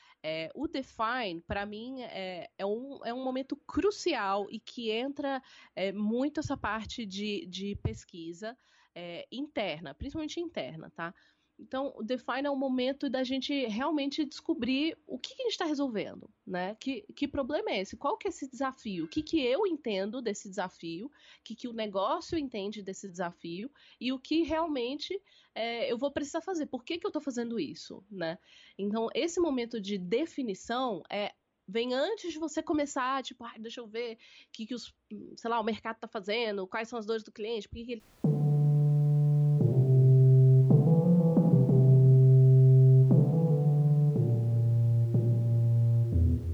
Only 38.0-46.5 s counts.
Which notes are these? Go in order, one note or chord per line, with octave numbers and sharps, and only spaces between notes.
D3
A#2
C3
D3
E3
F3
E3
E3
C3
C3
E3
D3
E3
D3
A#2
A#2
E2